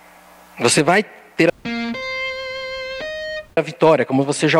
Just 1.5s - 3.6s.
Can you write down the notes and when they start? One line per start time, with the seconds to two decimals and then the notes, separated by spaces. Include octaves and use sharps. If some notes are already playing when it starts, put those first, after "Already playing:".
1.65 A#3
1.95 C5
3.01 D#5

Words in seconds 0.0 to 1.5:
Você vai ter